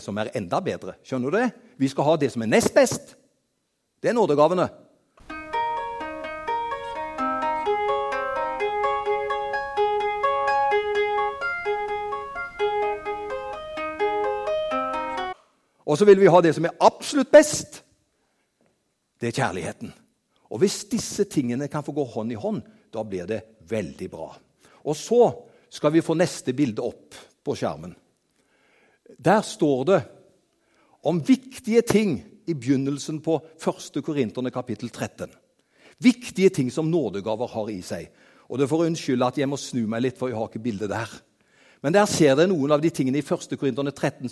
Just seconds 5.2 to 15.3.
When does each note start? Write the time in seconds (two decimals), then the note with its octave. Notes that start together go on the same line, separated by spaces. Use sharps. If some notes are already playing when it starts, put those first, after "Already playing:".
5.30 D#4
5.53 A#4
5.77 C#5
6.00 D#4
6.24 D#4
6.48 A#4
6.71 C#5
6.95 D#4
7.18 C4
7.42 D#4
7.66 G#4
7.88 C#5
8.12 C4
8.36 D#4
8.60 G#4
8.83 C#5
9.06 G#4
9.30 C#5
9.53 G#5
9.77 G#4
10.00 G#4
10.23 C#5
10.47 G#5
10.71 G#4
10.95 G#4
11.18 C#5
11.41 F5
11.65 G#4
11.88 G#4
12.12 C#5
12.35 F5
12.59 G#4
12.82 D#4
13.06 G#4
13.30 C5
13.53 D#5
13.77 D#4
14.00 G#4
14.24 C5
14.47 D#5
14.71 C4
14.93 D#4
15.17 F#4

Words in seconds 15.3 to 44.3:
Og så vil vi ha det som er absolutt best. Det er kjærligheten. Og hvis disse tingene kan få gå hånd i hånd, da blir det veldig bra. Og så skal vi få neste bilde opp på skjermen. Der står det om viktige ting i begynnelsen på 1. Korinterne kapittel 13. Viktige ting som nådegaver har i seg. Og det får unnskylde at jeg må snu meg litt, for jeg har ikke bildet der. Men der ser dere noen av de tingene i 1. Korinterne 13